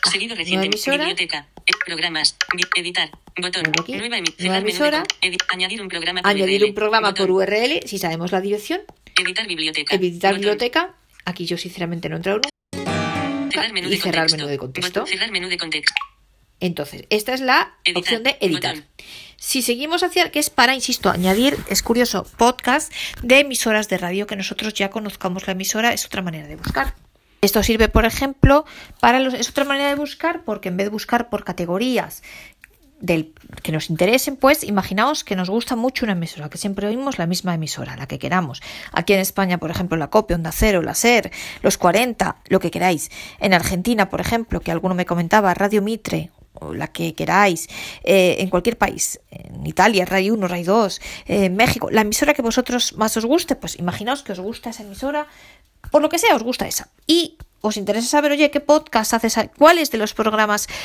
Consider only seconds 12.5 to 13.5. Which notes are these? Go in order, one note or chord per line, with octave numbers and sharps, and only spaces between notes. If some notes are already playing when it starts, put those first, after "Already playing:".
C#4 F#4 G#4
G2 D#3 E3 A#3 G4
C#4 D4 E4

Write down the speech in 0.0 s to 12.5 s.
Seguido nueva reciente. emisora. Biblioteca. Programas. Editar. Botón. Nueva, Nueva emisora. añadir un programa por Añadir URL. un programa por Botón. URL si sabemos la dirección. Editar biblioteca. Editar Botón. biblioteca. Aquí yo sinceramente no he entrado nunca.